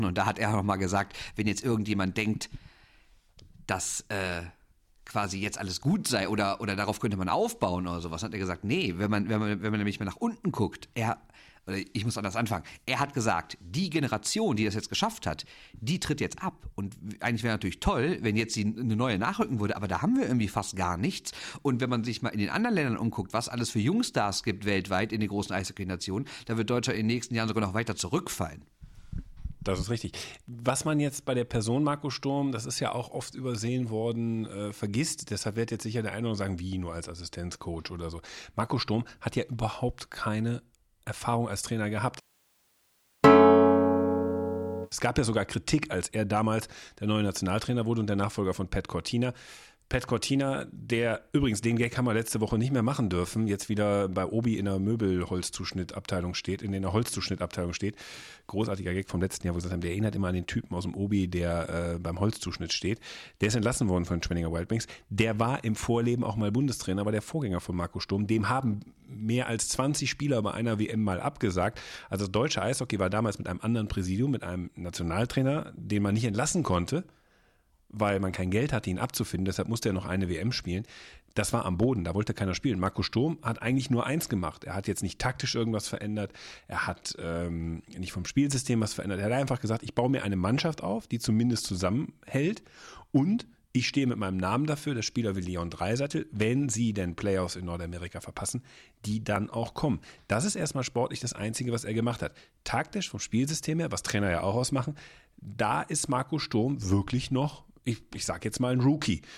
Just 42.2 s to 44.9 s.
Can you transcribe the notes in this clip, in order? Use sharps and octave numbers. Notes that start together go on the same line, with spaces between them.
F#2 A3 C#4